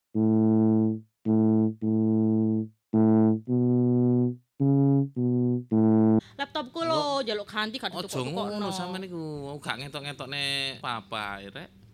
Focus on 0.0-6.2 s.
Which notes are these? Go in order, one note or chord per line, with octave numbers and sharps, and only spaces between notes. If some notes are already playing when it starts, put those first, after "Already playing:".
A2
A2
A2
A2
B2
C#3
B2
A2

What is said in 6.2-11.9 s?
laptopku lho jaluk ganti gak duduk Ojo kok ngono sampean niku gak ngetok-ngetokne papa rek.